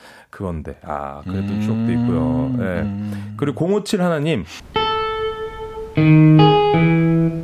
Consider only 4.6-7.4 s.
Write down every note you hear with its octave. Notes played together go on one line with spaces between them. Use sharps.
A4
D#3
G#4
E3